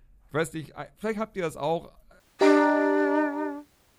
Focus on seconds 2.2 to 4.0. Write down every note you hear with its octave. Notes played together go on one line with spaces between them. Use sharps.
D4 G4 D#5 A#5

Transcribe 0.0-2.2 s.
Ich weiß nicht, vielleicht habt ihr das auch.